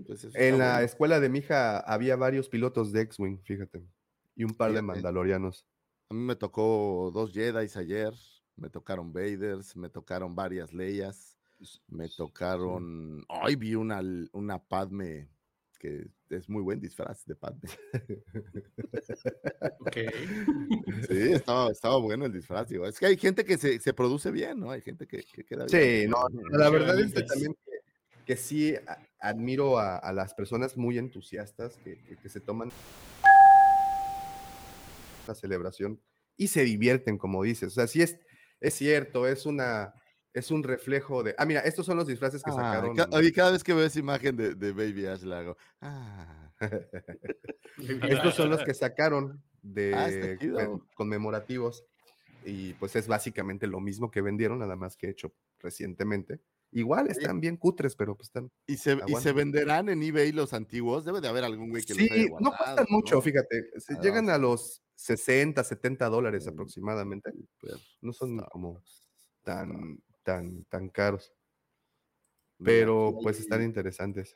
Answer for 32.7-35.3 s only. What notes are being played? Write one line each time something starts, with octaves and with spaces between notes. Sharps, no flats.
G5 G#6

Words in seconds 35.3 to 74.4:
la celebración y se divierten, como dices. O sea, sí es, es cierto, es una, es un reflejo de. Ah, mira, estos son los disfraces que Ah, sacaron. ca- oye, cada vez que veo esa imagen de, de Baby Ash, la hago. Ah, Estos son los que sacaron de Ah, conmemorativos. Y pues es básicamente lo mismo que vendieron, nada más que hecho recientemente. Igual están bien cutres, pero pues están. ¿Y se, ¿Y se venderán en eBay los antiguos? Debe de haber algún güey que los haya Sí, no guardado, cuestan mucho, ¿no? fíjate. se Ah, llegan a los 60, 70 dólares Mm, aproximadamente. pero No son está- como tan, tan, tan caros. Pero pues hay- están interesantes.